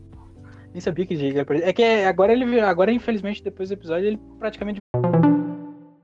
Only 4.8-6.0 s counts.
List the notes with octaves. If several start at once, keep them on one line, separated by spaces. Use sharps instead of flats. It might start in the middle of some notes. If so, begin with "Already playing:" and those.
B2
F3
E3
D4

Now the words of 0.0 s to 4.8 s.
nem sabia que ele É que agora ele agora, infelizmente, depois do episódio, ele praticamente